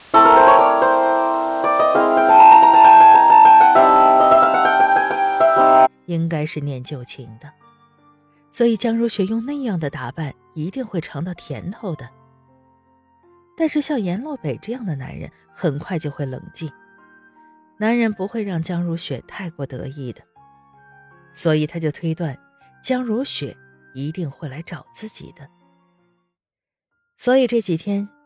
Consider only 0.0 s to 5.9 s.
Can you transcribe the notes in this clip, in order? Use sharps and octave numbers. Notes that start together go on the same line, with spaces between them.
A3 C4 E4 A4
A#4
C5
C#5
D5
C5
D5
D#5
G#3 C4 E4 F5
G5
A5
A#5
A#5
A#5
A5
G5
G#5
A#5
A5
G5
F#5
G3 C4 D#4 E5
D#5
E5
F5
F#5
G5
G5
G#5
G5
E5
G3 C4 D#4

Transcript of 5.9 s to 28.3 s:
应该是念旧情的，所以江如雪用那样的打扮，一定会尝到甜头的。但是像阎洛北这样的男人，很快就会冷静，男人不会让江如雪太过得意的，所以他就推断江如雪。一定会来找自己的，所以这几天，